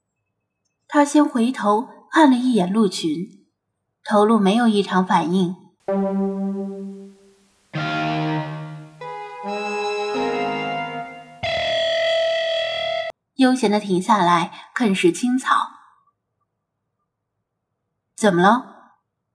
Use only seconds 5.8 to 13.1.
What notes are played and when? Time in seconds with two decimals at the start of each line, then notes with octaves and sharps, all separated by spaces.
5.88 G3
7.75 D#3 F5
9.01 G#4 B4
9.46 G#3 G#5 E6
10.14 D#3 B3 C4 A#4 F5
11.44 E5 F5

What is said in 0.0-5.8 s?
他先回头看了一眼鹿群，头鹿没有异常反应，